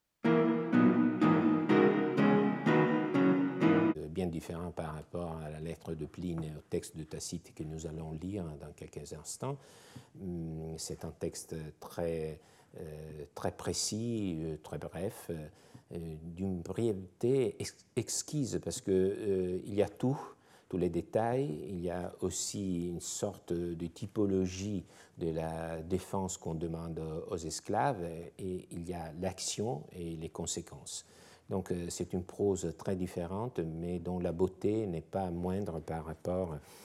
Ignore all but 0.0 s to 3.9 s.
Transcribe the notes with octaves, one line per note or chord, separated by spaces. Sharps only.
E3 A#3 E4 A#4
A#2 F#3 B3 D#4
G#2 E3 A#3 D#4
C#3 G#3 D#4 F#4 A#4
E2 C#3 G#3 C#4
D#3 A#3 D#4 F#4 B4
C#3 F#3 C#4
G#2 E3 A#3 D#4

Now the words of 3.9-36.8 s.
bien différent par rapport à la lettre de Pline et au texte de Tacite que nous allons lire dans quelques instants. Hum, c'est un texte très euh, très précis, euh, très bref, euh, d'une brièveté exquise parce qu'il il y a tout, tous les détails, il y a aussi une sorte de typologie de la défense qu'on demande aux esclaves et il y a l'action et les conséquences. Donc c'est une prose très différente, mais dont la beauté n'est pas moindre par rapport